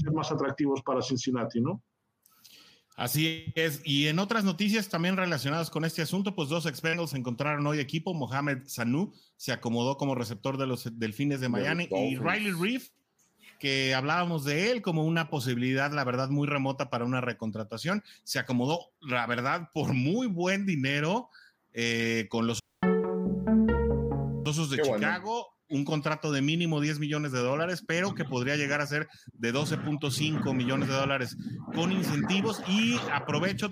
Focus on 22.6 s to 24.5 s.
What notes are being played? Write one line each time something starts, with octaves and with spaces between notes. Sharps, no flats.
F#3 A4
F#3
C#2
A3
C#2 A#4
C#3
C#3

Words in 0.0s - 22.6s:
ser más atractivos para Cincinnati, ¿no? Así es. Y en otras noticias también relacionadas con este asunto, pues dos ex encontraron hoy equipo. Mohamed Sanu se acomodó como receptor de los Delfines de Miami y Riley Reef que hablábamos de él como una posibilidad, la verdad, muy remota para una recontratación. Se acomodó, la verdad, por muy buen dinero eh, con los